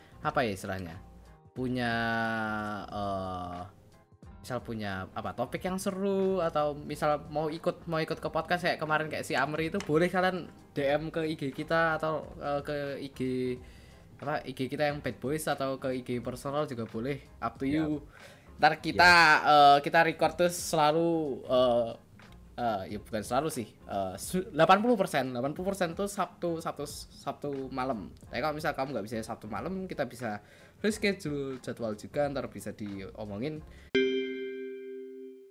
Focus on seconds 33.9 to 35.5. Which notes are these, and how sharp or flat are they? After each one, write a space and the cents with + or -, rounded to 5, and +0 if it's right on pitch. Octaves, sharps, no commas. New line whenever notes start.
C4 +5 G4 +0